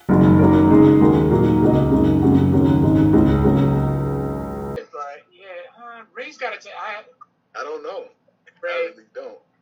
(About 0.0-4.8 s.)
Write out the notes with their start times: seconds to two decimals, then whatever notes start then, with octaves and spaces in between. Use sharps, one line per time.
0.09 F#1 F#2 D#3 G#3 F#4
0.39 D#3 F#3 A#3 C#4 A#4
0.70 C#3 G#3 D#4 G#4
1.00 D#2 D#3 G#3 F#4 A#4
1.30 A#2 F#3 A#3 D#4 F#4
1.62 C#2 C#3 A#3 F#4 D#5
1.91 F#2 C#3 G#3 D#4
2.23 F#2 C#3 A#3 F#4
2.52 D#2 C#3 F#3 C#4
2.83 G#1 G#2 G#3 D#4
3.13 C#2 C#3 G#3 C#4
3.44 C#2 C#3 F#3 A#3 C#4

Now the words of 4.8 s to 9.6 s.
did, but yeah, uh, Ray's got it. I. I don't know. Ray, I really don't.